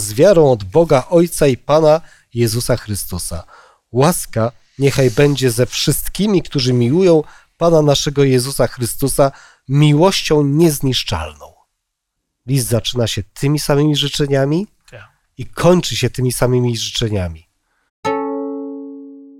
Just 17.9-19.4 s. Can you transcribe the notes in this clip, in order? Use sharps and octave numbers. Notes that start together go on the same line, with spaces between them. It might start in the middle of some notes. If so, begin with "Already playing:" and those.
C#4 A4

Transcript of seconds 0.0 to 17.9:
z wiarą od Boga Ojca i Pana Jezusa Chrystusa. Łaska niechaj będzie ze wszystkimi, którzy miłują Pana naszego Jezusa Chrystusa miłością niezniszczalną. List zaczyna się tymi samymi życzeniami Tak. i kończy się tymi samymi życzeniami.